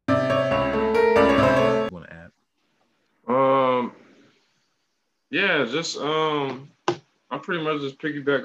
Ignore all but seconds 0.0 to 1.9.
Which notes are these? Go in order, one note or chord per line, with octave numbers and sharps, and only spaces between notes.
C3 D5
C3 C#5
C#2 C#5
A3
A3 A#4
C#2 D5
C#5
C3
C5
A3 C#5